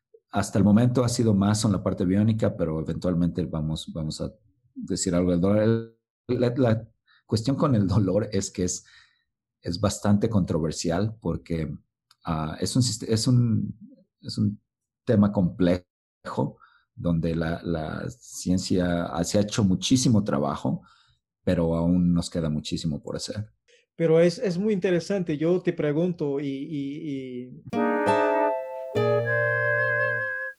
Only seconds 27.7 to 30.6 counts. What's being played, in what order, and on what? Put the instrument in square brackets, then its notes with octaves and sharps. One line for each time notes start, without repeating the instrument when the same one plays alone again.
[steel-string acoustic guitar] A#3 [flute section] D4 D#4 G#4
[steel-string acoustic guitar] C5 E5 A5
[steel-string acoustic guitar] A#2 D5 [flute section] G#4
[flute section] C5 G#6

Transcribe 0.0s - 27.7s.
Hasta el momento ha sido más en la parte biónica, pero eventualmente vamos, vamos a decir algo del dolor. La, cuestión con el dolor es que es, es bastante controversial porque ah, es, un, es, un, es un tema complejo donde la, la ciencia se ha hecho muchísimo trabajo, pero aún nos queda muchísimo por hacer. Pero es, es muy interesante, yo te pregunto, y, y,